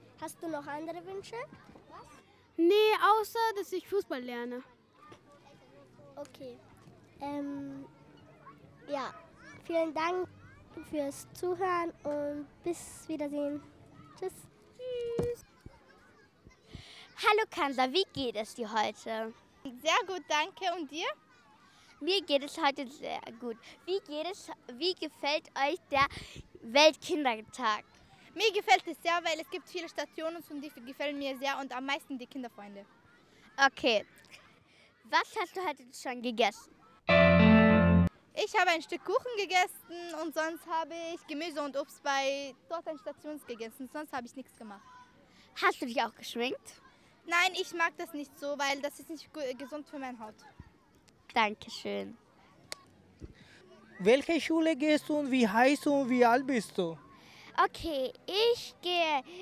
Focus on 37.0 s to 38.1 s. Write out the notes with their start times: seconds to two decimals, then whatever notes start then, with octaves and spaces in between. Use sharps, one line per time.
37.09 F2 D5 E5
37.39 A3
37.69 F2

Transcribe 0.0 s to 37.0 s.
hast du noch andere Wünsche? Nee, außer, dass ich Fußball lerne. Okay. Ähm, ja, vielen Dank fürs Zuhören und bis Wiedersehen. Tschüss. Tschüss. Hallo Kansa, wie geht es dir heute? Sehr gut, danke. Und dir? Mir geht es heute sehr gut. Wie, geht es, wie gefällt euch der Weltkindertag? Mir gefällt es sehr, weil es gibt viele Stationen und die gefallen mir sehr und am meisten die Kinderfreunde. Okay. Was hast du heute schon gegessen?